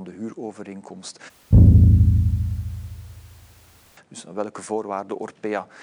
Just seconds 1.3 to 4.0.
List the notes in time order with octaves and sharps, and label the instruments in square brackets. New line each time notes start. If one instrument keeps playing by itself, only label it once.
[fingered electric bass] A1 E2 G2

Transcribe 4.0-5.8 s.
Dus welke voorwaarden Orpea